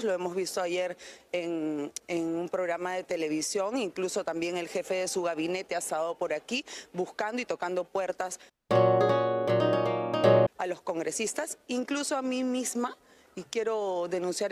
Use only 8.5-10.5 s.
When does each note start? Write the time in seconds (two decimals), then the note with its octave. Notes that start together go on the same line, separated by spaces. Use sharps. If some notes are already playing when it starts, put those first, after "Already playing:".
8.71 A#2 F#3 C#4 F#4
9.01 G#4
9.09 C#4 F#4
9.47 A#2 F#3
9.60 D#4
9.73 C#4
9.85 A#3
10.14 D#4
10.24 A#2 F#3 G#3 C#4